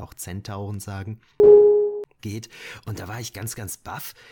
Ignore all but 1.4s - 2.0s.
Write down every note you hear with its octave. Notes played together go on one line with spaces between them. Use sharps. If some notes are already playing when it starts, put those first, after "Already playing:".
Already playing: G#4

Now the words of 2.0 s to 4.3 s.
geht. Und da war ich ganz, ganz baff,